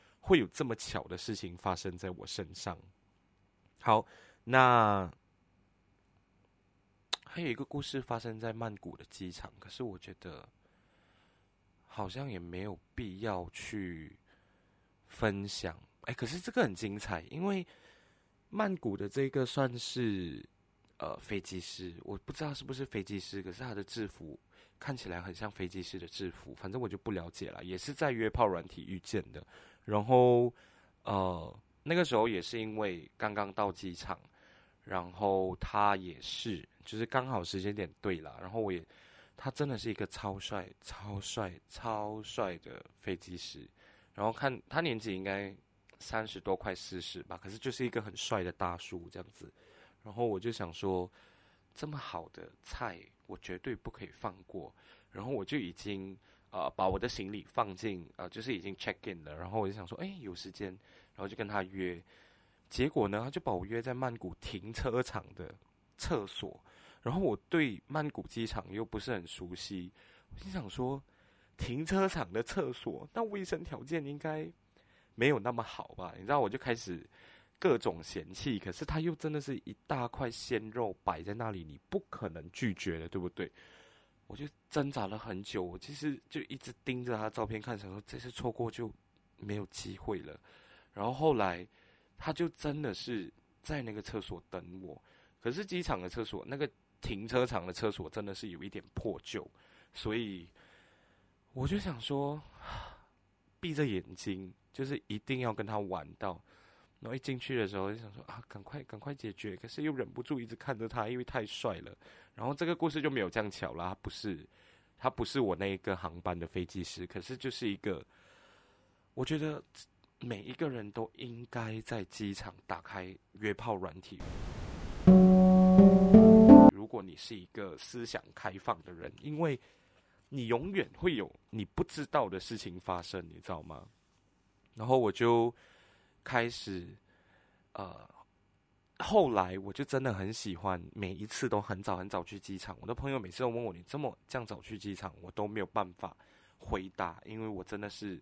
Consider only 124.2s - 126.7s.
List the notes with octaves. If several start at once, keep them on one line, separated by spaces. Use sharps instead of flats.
F#3
G3
A3
C4 D4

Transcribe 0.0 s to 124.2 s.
会有这么巧的事情发生在我身上。好，那还有一个故事发生在曼谷的机场，可是我觉得。好像也没有必要去分享，哎，可是这个很精彩，因为曼谷的这个算是呃飞机师，我不知道是不是飞机师，可是他的制服看起来很像飞机师的制服，反正我就不了解了，也是在约炮软体遇见的，然后呃那个时候也是因为刚刚到机场，然后他也是就是刚好时间点对了，然后我也。他真的是一个超帅、超帅、超帅的飞机师，然后看他年纪应该三十多，快四十吧，可是就是一个很帅的大叔这样子。然后我就想说，这么好的菜，我绝对不可以放过。然后我就已经 呃把我的行李放进呃就是已经 check in 了。然后我就想说，哎，有时间，然后就跟他约。结果呢，他就把我约在曼谷停车场的厕所。然后我对曼谷机场又不是很熟悉，我心想说，停车场的厕所那卫生条件应该没有那么好吧？你知道，我就开始各种嫌弃。可是他又真的是一大块鲜肉摆在那里，你不可能拒绝的，对不对？我就挣扎了很久，我其实就一直盯着他照片看，想说这次错过就没有机会了。然后后来，他就真的是在那个厕所等我。可是机场的厕所，那个停车场的厕所真的是有一点破旧，所以我就想说，闭着眼睛，就是一定要跟他玩到。然后一进去的时候就想说啊，赶快赶快解决，可是又忍不住一直看着他，因为太帅了。然后这个故事就没有这样巧了，他不是他不是我那一个航班的飞机师，可是就是一个，我觉得每一个人都应该在机场打开约炮软体。